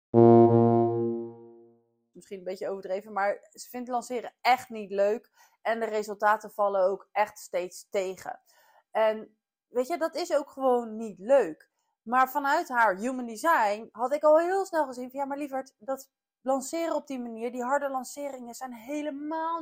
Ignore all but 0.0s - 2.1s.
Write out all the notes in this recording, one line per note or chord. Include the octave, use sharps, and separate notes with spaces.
A#2
A#2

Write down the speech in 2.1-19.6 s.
Misschien een beetje overdreven, maar ze vindt lanceren echt niet leuk. En de resultaten vallen ook echt steeds tegen. En Weet je, dat is ook gewoon niet leuk. Maar vanuit haar human design had ik al heel snel gezien van ja, maar lieverd, dat lanceren op die manier, die harde lanceringen zijn helemaal